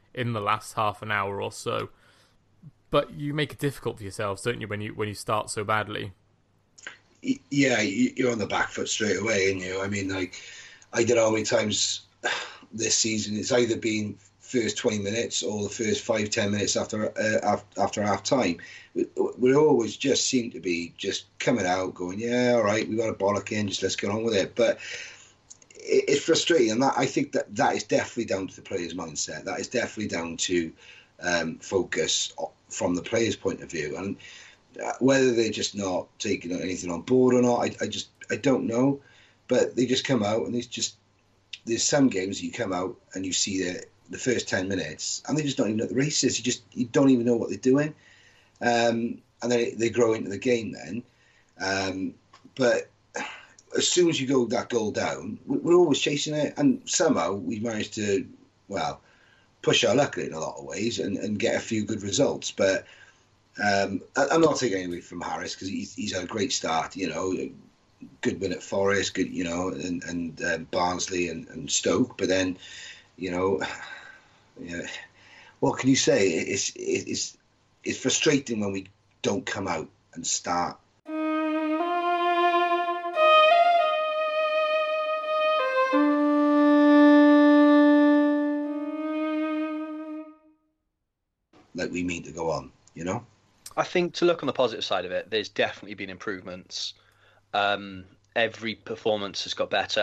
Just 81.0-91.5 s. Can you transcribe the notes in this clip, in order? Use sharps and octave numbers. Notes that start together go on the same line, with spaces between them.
D#4
F4
D#5
F5
D#5
D#5
C5
D4
D#4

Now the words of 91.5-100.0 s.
like we mean to go on, you know? I think to look on the positive side of it, there's definitely been improvements. Um, every performance has got better.